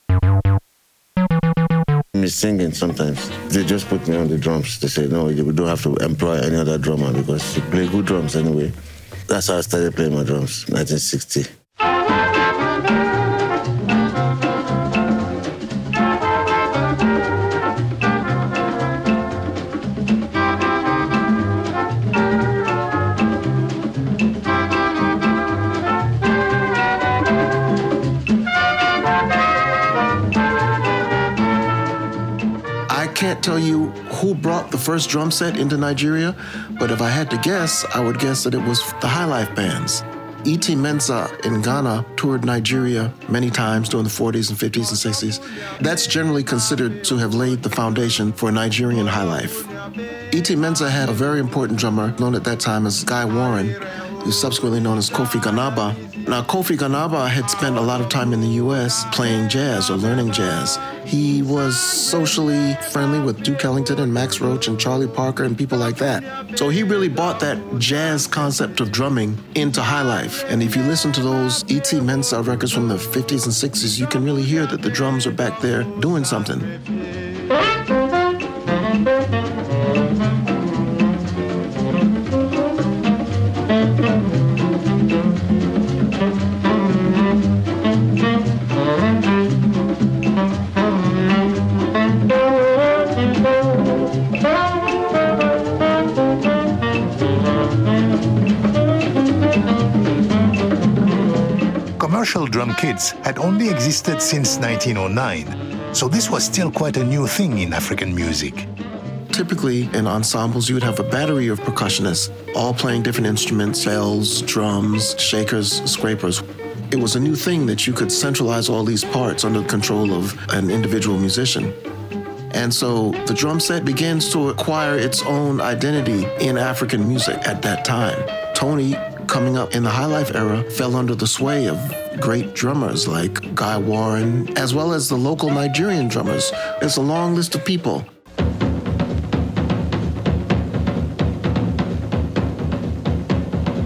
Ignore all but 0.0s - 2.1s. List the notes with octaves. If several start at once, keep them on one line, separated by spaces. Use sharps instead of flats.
F#2
F#2
G2
G2
F#3
E3
E3
E3
E3
D3